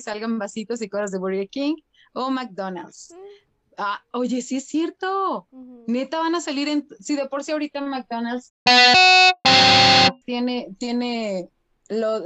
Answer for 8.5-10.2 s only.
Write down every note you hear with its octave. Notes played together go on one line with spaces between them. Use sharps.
B3
F#4
F#3 C4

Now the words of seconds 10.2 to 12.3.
tiene, tiene lo,